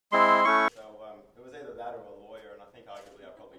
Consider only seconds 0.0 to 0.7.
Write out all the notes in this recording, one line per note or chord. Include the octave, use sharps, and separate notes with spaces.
G#3 C4 E4 C6
A3 C#4 E4 C#6